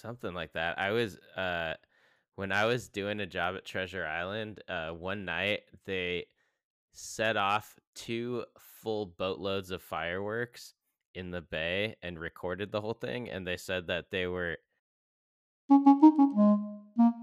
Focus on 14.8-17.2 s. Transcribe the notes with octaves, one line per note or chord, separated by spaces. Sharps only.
C#4
C#4
D#4
C#4
G#3
A#3